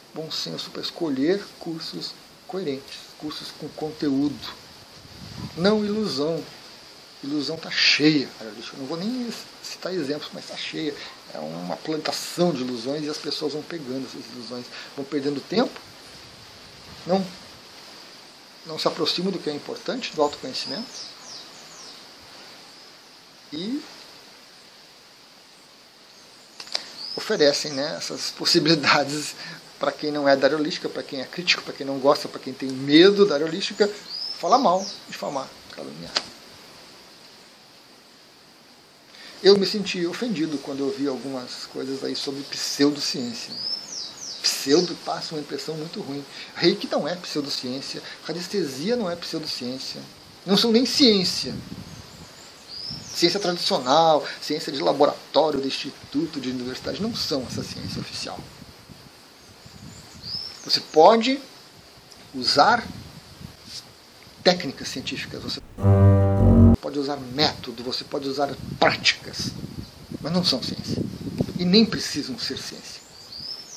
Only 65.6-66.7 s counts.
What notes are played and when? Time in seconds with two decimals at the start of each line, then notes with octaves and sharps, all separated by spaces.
65.80 G2
66.38 F#1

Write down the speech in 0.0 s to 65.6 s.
bom senso para escolher cursos coerentes, cursos com conteúdo. Não ilusão. Ilusão está cheia. Eu não vou nem citar exemplos, mas está cheia. É uma plantação de ilusões e as pessoas vão pegando essas ilusões, vão perdendo tempo não, não se aproximam do que é importante, do autoconhecimento. E oferecem né, essas possibilidades para quem não é da holística, para quem é crítico, para quem não gosta, para quem tem medo da holística, falar mal, difamar, caluniar. Eu me senti ofendido quando eu vi algumas coisas aí sobre pseudociência pseudo passa uma impressão muito ruim. Reiki não é pseudociência, radiestesia não é pseudociência, não são nem ciência. Ciência tradicional, ciência de laboratório, de instituto, de universidade, não são essa ciência oficial. Você pode usar técnicas científicas, você